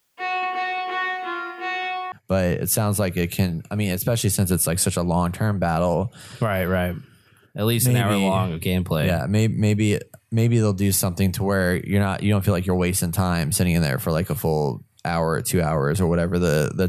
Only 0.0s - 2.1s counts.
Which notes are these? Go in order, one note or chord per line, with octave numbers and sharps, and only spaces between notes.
F#4
F#4
F#4
F4
F#4